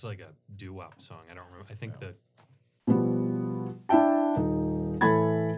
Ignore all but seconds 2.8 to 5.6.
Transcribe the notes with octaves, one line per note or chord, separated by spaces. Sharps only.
B2 F3 G3 B3
D4 E4 E5 G5 A5
D#1 D#4
A2 E3 A4 B5 G#6 A6